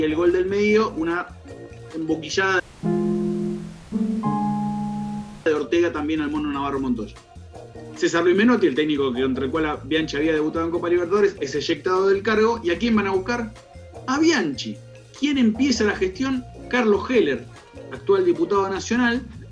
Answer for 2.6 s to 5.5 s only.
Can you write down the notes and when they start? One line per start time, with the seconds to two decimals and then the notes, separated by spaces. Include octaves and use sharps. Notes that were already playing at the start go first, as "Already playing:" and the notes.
2.83 E3 G#3 F4
3.92 G3 A3 A#3
4.23 D3 G#3 G#5 C6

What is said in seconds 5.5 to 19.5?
de Ortega también al mono Navarro Montoya. César Luis Menotti, el técnico contra el cual Bianchi había debutado en Copa Libertadores, es eyectado del cargo. ¿Y a quién van a buscar? A Bianchi. ¿Quién empieza la gestión? Carlos Heller, actual diputado nacional,